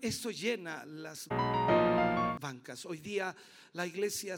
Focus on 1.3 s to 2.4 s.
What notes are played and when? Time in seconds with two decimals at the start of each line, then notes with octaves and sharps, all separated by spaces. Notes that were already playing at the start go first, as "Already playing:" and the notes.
Already playing: B1 B2 G#3 D#4
1.39 B5
1.54 A#5
1.68 B1 A#2 F3 A#3 D#4 D#5
1.98 F5
2.17 C#6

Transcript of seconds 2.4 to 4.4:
bancas. Hoy día la iglesia